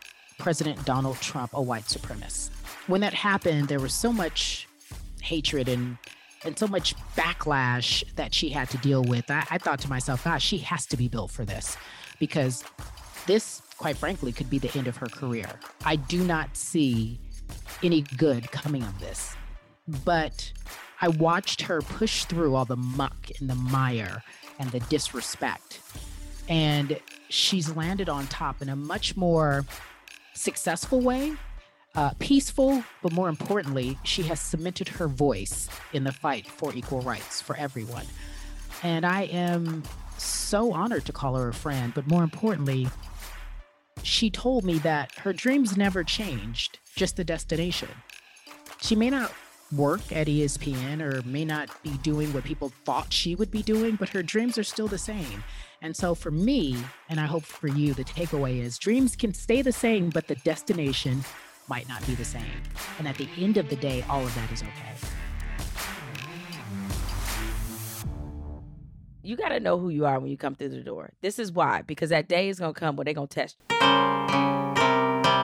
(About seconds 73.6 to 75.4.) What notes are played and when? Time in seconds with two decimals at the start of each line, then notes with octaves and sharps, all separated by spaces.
73.70 A#4
73.80 C#3 G3 C5
74.28 C#3 G3
74.76 C3 G3 A#4
75.24 C3 G3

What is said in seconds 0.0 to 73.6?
President Donald Trump a white supremacist. When that happened, there was so much hatred and and so much backlash that she had to deal with. I, I thought to myself, gosh, she has to be built for this because this, quite frankly, could be the end of her career. I do not see any good coming of this. But I watched her push through all the muck and the mire and the disrespect. And she's landed on top in a much more successful way, uh, peaceful, but more importantly, she has cemented her voice in the fight for equal rights for everyone. And I am so honored to call her a friend, but more importantly, she told me that her dreams never changed, just the destination. She may not work at ESPN or may not be doing what people thought she would be doing, but her dreams are still the same. And so for me, and I hope for you, the takeaway is dreams can stay the same, but the destination might not be the same. And at the end of the day, all of that is okay. You got to know who you are when you come through the door. This is why, because that day is going to come where they're going to test